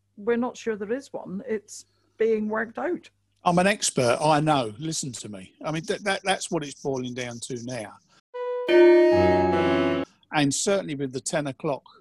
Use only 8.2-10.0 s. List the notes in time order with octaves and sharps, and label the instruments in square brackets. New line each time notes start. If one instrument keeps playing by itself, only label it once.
[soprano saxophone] B4
[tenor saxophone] D#4 [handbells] F4 [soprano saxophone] D5
[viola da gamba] F#2 [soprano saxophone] G#5
[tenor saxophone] E3 [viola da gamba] C4 C#4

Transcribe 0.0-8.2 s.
we're not sure there is one it's being worked out I'm an expert. I know. Listen to me. I mean, that, that that's what it's boiling down to now.